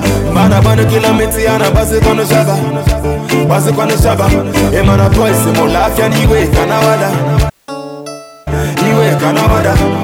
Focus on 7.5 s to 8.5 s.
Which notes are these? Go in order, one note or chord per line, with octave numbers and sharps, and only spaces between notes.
D3 C#4
E5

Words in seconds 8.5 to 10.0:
iwe ka na wada.